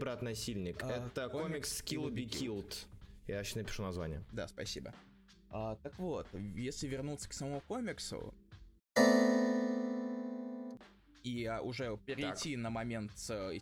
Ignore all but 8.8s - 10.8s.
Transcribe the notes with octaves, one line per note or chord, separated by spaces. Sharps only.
A3 B3 C4 D5 A#5 B5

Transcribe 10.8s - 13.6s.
и а, уже перейти на момент с э,